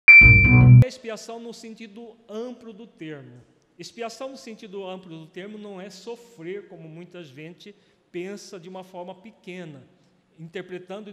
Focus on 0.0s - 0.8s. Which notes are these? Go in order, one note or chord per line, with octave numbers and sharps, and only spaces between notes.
D7
A#1 G2
B1
B2 G3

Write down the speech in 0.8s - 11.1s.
é expiação no sentido amplo do termo. Expiação no sentido amplo do termo não é sofrer, como muita gente pensa de uma forma pequena, interpretando